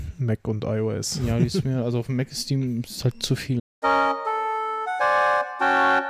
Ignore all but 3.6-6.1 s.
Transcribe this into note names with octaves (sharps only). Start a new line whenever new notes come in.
C#4 A#4 D#5
A4
F#5
C5 D5 F#5 G#5
C#4 F#4 G5 A5